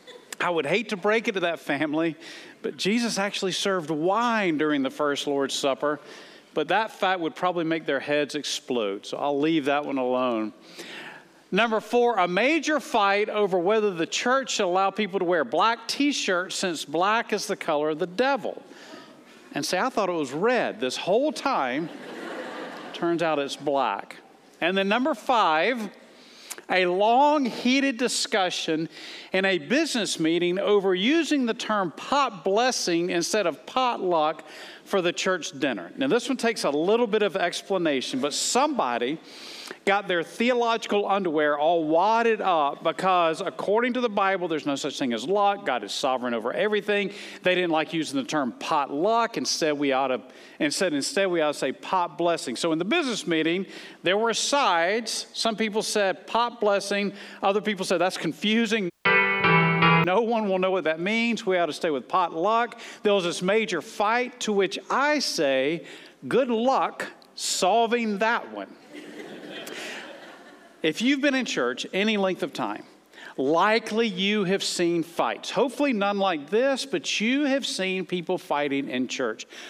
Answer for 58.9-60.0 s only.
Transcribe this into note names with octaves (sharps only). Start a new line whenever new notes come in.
G3 A4 B4
E3 G4 A4
E3 G#4 A#4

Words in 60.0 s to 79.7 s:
No one will know what that means. We ought to stay with pot luck. There was this major fight to which I say, good luck solving that one. If you've been in church any length of time, likely you have seen fights. Hopefully, none like this, but you have seen people fighting in church.